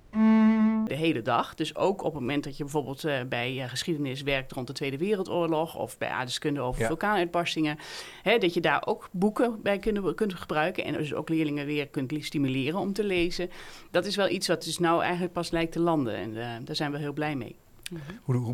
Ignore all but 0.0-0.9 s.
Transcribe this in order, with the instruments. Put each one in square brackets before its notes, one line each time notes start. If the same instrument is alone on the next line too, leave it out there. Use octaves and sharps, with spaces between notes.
[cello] A3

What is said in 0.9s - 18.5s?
de hele dag. Dus ook op het moment dat je bijvoorbeeld eh, bij eh, geschiedenis werkt rond de Tweede Wereldoorlog. Of bij aardeskunde over Ja. vulkaanuitbarstingen. Hè, dat je daar ook boeken bij kunt, kunt gebruiken. En dus ook leerlingen weer kunt stimuleren om te lezen. Dat is wel iets wat dus nou eigenlijk pas lijkt te landen. En daar zijn we heel blij mee. Hoe, hoe